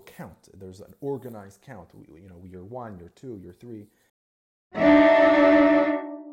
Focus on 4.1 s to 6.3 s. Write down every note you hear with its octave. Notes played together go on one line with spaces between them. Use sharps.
D4 D#4 F#4 E5